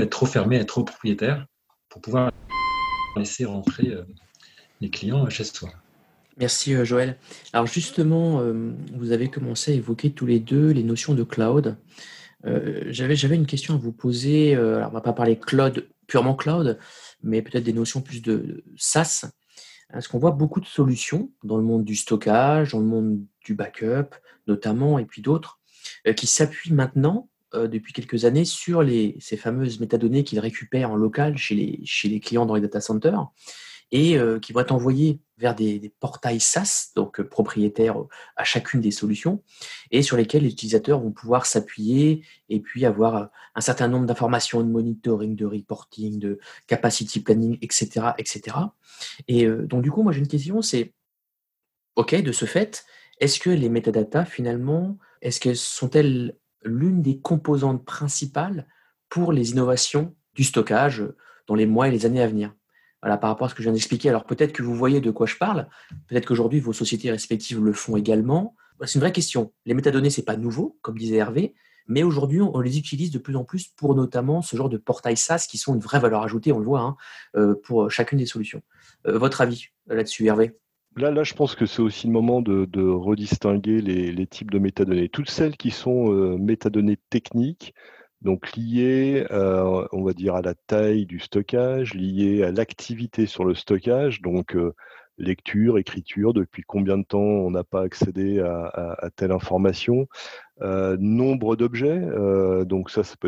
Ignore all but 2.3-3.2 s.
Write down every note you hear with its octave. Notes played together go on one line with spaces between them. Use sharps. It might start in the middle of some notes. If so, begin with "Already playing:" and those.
C6